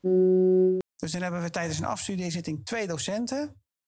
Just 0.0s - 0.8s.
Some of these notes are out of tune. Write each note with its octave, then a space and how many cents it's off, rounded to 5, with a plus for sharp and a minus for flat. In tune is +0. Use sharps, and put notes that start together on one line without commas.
F#3 +0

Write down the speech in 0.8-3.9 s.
Dus dan hebben we tijdens een afstudeerzitting twee docenten,